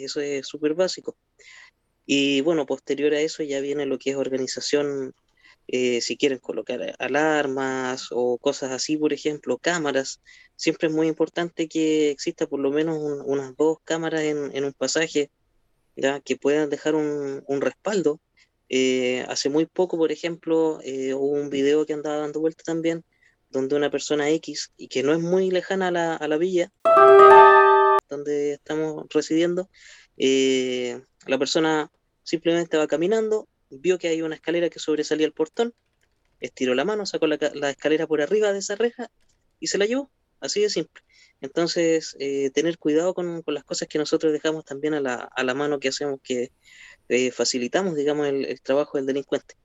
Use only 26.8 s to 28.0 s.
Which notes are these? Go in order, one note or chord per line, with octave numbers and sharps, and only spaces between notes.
E5
G4
E5
D#5
A5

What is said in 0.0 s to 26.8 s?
Eso es súper básico. Y bueno, posterior a eso ya viene lo que es organización, eh, si quieren colocar alarmas o cosas así, por ejemplo, cámaras. Siempre es muy importante que exista por lo menos unas dos cámaras en, un pasaje, ya que puedan dejar un, un respaldo eh, hace muy poco, por ejemplo, eh, hubo un video que andaba dando vuelta también, donde una persona X, y que no es muy lejana a la, a la villa